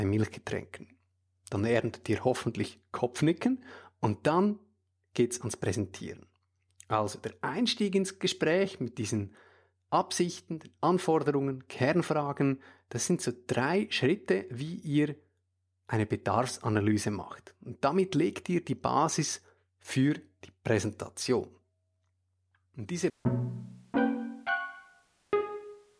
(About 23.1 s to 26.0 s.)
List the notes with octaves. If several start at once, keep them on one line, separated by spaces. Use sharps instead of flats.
B2 F#3 A3
A#3 C#4 B4 G5
F5 G5 C#6 F#6
G#4